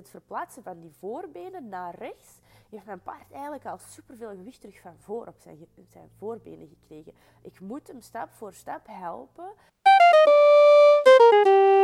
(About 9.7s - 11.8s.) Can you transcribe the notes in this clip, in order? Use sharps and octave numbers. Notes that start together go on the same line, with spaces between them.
G5
F5
D#5
D5
C5
A#4
G#4
G4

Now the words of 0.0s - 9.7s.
het verplaatsen van die voorbenen naar rechts, heeft mijn paard eigenlijk al superveel gewicht terug van voor op zijn, zijn voorbenen gekregen. Ik moet hem stap voor stap helpen